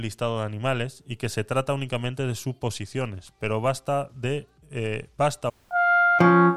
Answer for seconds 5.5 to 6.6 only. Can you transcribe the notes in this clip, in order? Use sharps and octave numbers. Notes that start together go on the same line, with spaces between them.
F5
F3 C#4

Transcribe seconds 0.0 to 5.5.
listado de animales y que se trata únicamente de suposiciones, pero basta de eh, basta